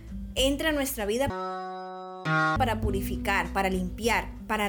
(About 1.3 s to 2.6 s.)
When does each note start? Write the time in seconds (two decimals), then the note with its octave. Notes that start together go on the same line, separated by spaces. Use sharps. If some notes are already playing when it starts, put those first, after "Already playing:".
Already playing: F#3
2.25 D#3